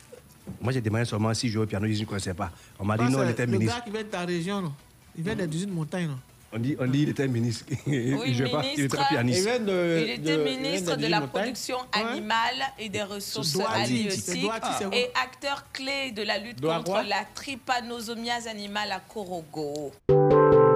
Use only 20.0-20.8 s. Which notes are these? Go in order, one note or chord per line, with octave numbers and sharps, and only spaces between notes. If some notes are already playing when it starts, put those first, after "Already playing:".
D3 G4 B4
A4 C5
B2 A4 C5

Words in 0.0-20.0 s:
Moi, j'ai demandé seulement si je jouais au piano, ils ne connaissaient pas. On m'a dit non, il était Le ministre. gars qui vient de ta région, non, il vient des 18 montagnes. non? On dit, on dit il était ministre. Oui, il jouait pas, il était ministre. pas pianiste. Il vient de- Il était de- ministre il de vient la Montagne. production animale et des ressources halieutiques quoi et acteur clé de la lutte contre la trypanosomiase animale à Korogo.